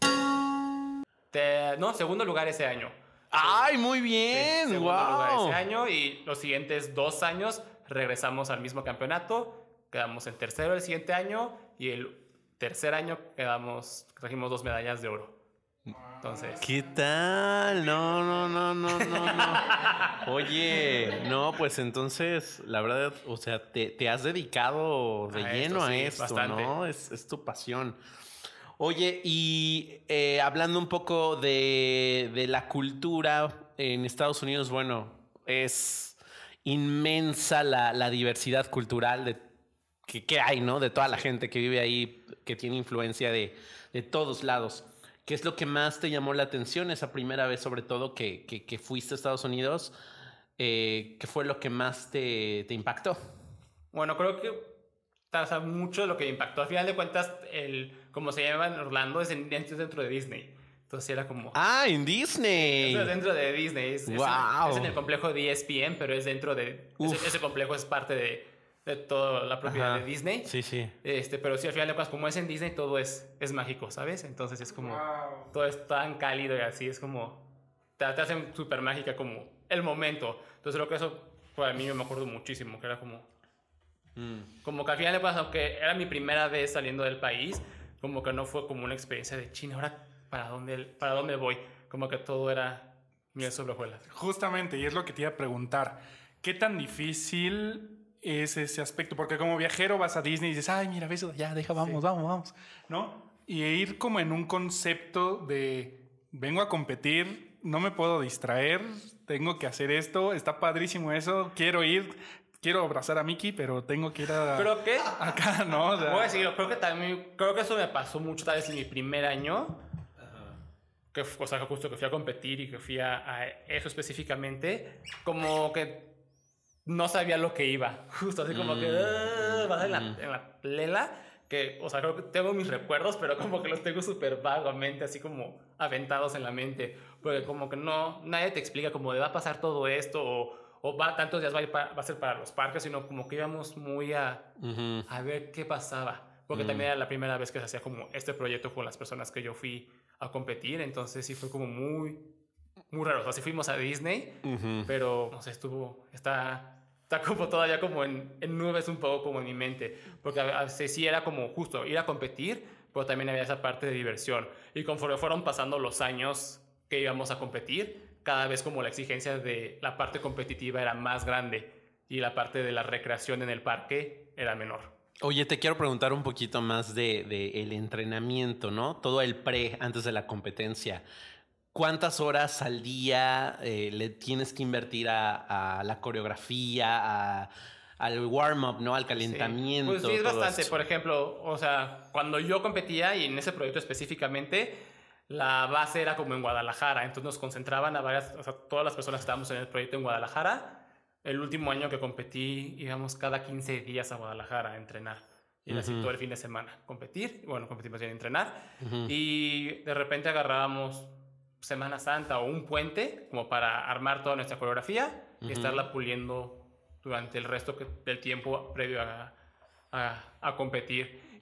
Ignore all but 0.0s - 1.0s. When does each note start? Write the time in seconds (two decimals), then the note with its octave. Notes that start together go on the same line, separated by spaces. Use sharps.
0.02 C#4 A#5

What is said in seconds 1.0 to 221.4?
Te- no, segundo lugar ese año. ¡Ay, muy Sí, bien! segundo lugar ¡Wow! ese año y los siguientes dos años regresamos al mismo campeonato, quedamos en tercero el siguiente año y el tercer año quedamos, trajimos dos medallas de oro. Entonces, ¿Qué tal? No, no, no, no, no, no. Oye, no, pues entonces, la verdad, o sea, te, te has dedicado de A lleno esto, a sí, esto, bastante. ¿no? Es, es tu pasión. Oye, y eh, hablando un poco de, de la cultura en Estados Unidos, bueno, es inmensa la, la diversidad cultural de que, que hay, ¿no? De toda la gente que vive ahí, que tiene influencia de, de todos lados. ¿Qué es lo que más te llamó la atención esa primera vez, sobre todo, que, que, que fuiste a Estados Unidos? Eh, ¿Qué fue lo que más te, te impactó? Bueno, creo que o sea, mucho de lo que me impactó. Al final de cuentas, el, como se llama en Orlando, es, en- es dentro de Disney. Entonces era como... Ah, en Disney. Es dentro de Disney. Es, es en- Wow. es en el complejo de ESPN, pero es dentro de... Ese, ese complejo es parte de, de toda la propiedad Ajá. de Disney. Sí, sí. Este, pero sí, al final de cuentas, como es en Disney, todo es, es mágico, ¿sabes? Entonces es como... Wow. Todo es tan cálido y así, es como... Te, te hacen súper mágica como el momento. Entonces creo que eso, para mí, me acuerdo muchísimo, que era como... Mm. Como que al final de cuentas, aunque era mi primera vez saliendo del país, como que no fue como una experiencia de China, ahora para dónde, para dónde voy. Como que todo era miel sobre hojuelas. Justamente, y es lo que te iba a preguntar. ¿Qué tan difícil es ese aspecto? Porque como viajero vas a Disney y dices, ay, mira, ves, ya, deja, vamos, vamos, vamos, ¿no? Y ir como en un concepto de, vengo a competir, no me puedo distraer, tengo que hacer esto, está padrísimo eso, quiero ir, quiero abrazar a Mickey, pero tengo que ir a... Creo que, acá, ¿no? O sea, voy a decirlo, creo que también, creo que eso me pasó mucho tal vez en mi primer año. Que, o sea, justo que fui a competir y que fui a, a eso específicamente, como que no sabía lo que iba. Justo así como que "Ah", vas en la, en la lela. Que, o sea, creo que tengo mis recuerdos, pero como que los tengo súper vagamente, así como aventados en la mente. Porque como que no, nadie te explica cómo va a pasar todo esto o, o va, tantos días va a, ir pa- va a ser para los parques, sino como que íbamos muy a, Ujú. a ver qué pasaba. Porque también era la primera vez que se hacía como este proyecto con las personas que yo fui a competir. Entonces sí fue como muy, muy raro. O sea, sí fuimos a Disney, Ujú. pero no sé, estuvo, está, está como todavía como en, en nubes un poco como en mi mente. Porque a veces sí era como justo ir a competir, pero también había esa parte de diversión. Y conforme fueron pasando los años que íbamos a competir, cada vez como la exigencia de la parte competitiva era más grande y la parte de la recreación en el parque era menor. Oye, te quiero preguntar un poquito más de, de el entrenamiento, ¿no? Todo el pre antes de la competencia. ¿Cuántas horas al día eh, le tienes que invertir a, a la coreografía, a- al warm-up, ¿no? Al calentamiento. Pues sí, es bastante. eso? Por ejemplo, o sea, cuando yo competía y en ese proyecto específicamente, la base era como en Guadalajara. Entonces nos concentraban a varias, o sea, todas las personas que estábamos en el proyecto en Guadalajara. El último año que competí, íbamos cada 15 días a Guadalajara a entrenar. Y así todo el fin de semana. Competir, bueno, competir más bien entrenar. Y de repente agarrábamos Semana Santa o un puente como para armar toda nuestra coreografía y estarla puliendo durante el resto que- del tiempo previo a, a- a competir.